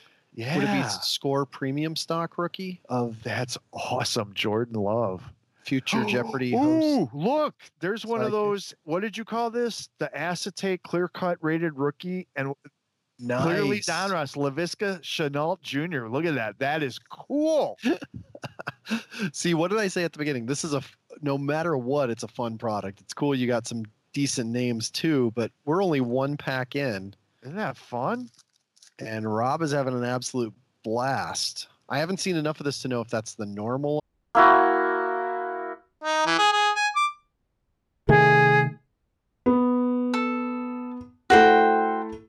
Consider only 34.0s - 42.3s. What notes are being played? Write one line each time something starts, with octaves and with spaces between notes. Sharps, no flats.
A#3 E4 F#4
D#4
E3
G#4
G#4
G#5
D6
C3 D#3 A3 G#4
B3
A4
A3 E4 F#4 A4 C5 G5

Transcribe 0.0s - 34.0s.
Yeah, Would it be score premium stock rookie of that's awesome. Jordan Love. future Jeopardy host? Ooh, look, there's one of Psychic. those. What did you call this? The acetate clear cut rated rookie and clearly Nice. Donruss Laviska Shenault Jr. Look at that. That is cool. See, what did I say at the beginning? This is a no matter what, it's a fun product. It's cool you got some decent names too, but we're only one pack in, Isn't that fun? and Rob is having an absolute blast. I haven't seen enough of this to know if that's the normal